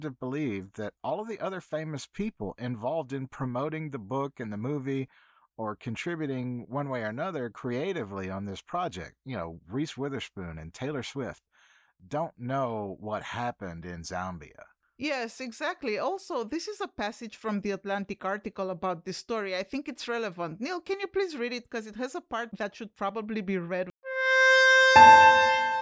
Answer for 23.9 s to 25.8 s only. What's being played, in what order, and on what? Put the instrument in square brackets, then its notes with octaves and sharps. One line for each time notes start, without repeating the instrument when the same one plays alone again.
[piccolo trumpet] C5
[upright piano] A5